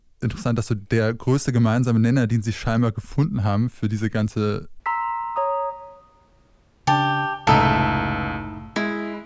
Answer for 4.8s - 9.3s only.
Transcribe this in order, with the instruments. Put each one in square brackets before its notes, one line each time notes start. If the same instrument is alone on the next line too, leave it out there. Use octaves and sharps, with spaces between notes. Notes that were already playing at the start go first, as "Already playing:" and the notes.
[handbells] A#5 C6 E6 B6
C#5 A#5 D#6
[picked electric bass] C#3 D4 [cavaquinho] G4 A5
[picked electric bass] F#1 A2 C3 [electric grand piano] C#2 E6 [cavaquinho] D#4 E4 A4
[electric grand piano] G#3 [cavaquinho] E4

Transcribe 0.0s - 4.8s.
interessant, dass so der größte gemeinsame Nenner, den sie scheinbar gefunden haben für diese ganze